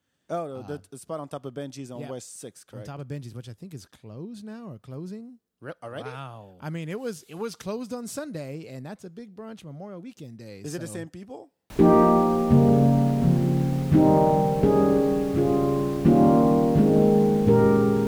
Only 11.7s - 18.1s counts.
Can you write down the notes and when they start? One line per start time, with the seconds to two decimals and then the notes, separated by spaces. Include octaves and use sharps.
11.79 F3 A#3 D#4 G4
12.51 C#3 G3 A#3
13.22 C#3 F3 C4
13.92 D#3 G3 C4 D#4
14.63 G3 C#4 G#4
15.34 C#3 G3 C#4 F4 G#4
16.05 D#3 G3 A#3 C#4 F4
16.76 D#3 G#3 C4
17.46 A#2 G#3 C#4 G4 A#4